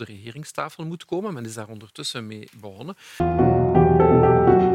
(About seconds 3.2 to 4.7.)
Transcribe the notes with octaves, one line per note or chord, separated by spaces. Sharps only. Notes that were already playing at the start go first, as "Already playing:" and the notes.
Already playing: E2 F4
B2 F#3 F#4
E2 G4
A4
B2 F#3
G4
F#2 F#4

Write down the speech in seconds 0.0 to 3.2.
regeringstafel moet komen. Men is daar ondertussen mee begonnen,